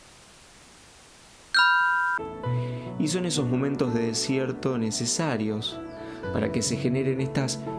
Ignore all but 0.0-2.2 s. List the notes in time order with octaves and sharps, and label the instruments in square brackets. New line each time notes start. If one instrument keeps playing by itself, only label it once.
[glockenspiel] B5 F6 G6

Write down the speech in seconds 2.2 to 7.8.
Y son esos momentos de desierto necesarios para que se generen estas